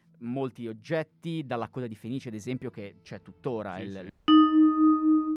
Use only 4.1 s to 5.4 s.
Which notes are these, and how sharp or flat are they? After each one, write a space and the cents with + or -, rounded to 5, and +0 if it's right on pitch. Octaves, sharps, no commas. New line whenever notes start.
D#4 +0 D#6 +0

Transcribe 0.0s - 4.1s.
molti oggetti, dalla coda di Fenice ad esempio che c'è tuttora Sì, il- sì.